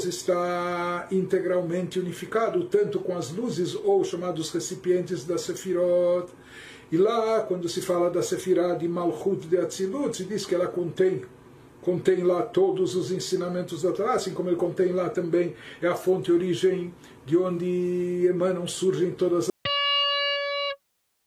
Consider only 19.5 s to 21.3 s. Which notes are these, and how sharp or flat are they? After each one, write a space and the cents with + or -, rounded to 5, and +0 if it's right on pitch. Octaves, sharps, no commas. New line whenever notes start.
C#5 +45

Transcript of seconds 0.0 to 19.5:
está integralmente unificado tanto com as luzes ou chamados recipientes da Sefirot. E lá, quando se fala da Sefirah de Malchut de Atzilut, se diz que ela contém contém lá todos os ensinamentos da Torá, assim como ele contém lá também é a fonte, origem de onde emanam, surgem todas